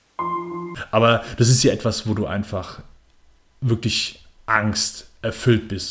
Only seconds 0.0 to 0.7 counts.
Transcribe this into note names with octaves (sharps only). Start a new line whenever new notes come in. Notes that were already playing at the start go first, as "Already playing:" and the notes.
F3 C6
F3
F3